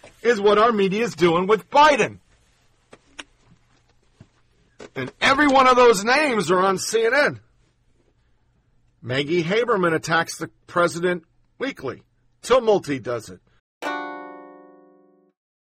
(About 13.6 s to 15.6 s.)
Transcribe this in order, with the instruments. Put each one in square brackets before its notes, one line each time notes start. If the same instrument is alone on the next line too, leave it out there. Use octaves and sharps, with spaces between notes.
[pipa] F3 G3 D4 F#4